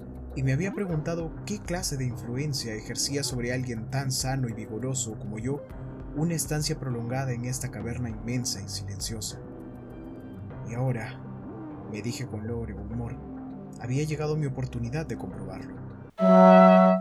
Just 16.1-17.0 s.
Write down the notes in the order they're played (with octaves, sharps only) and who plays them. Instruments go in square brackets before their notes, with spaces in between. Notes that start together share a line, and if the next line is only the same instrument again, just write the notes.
[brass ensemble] F#3 [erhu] E5